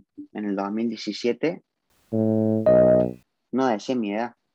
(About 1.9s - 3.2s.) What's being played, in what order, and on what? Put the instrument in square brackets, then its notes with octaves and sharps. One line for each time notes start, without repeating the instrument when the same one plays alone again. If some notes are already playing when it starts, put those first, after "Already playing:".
[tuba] A2
[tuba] B1 [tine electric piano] D#5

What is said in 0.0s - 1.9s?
en el 2017,